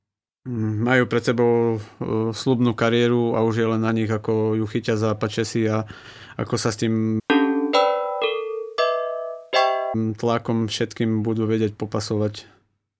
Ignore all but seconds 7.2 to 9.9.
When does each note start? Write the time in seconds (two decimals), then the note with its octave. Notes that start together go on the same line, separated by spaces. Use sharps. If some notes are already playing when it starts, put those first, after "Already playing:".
7.30 C#4 D4 G4 A4 A5
7.73 B4 C5 D5 G5 B5 E6
8.22 A4 A#4
8.78 B4 D#5 E5 D6
9.53 G4 C5 D#5 E5 G5 C#6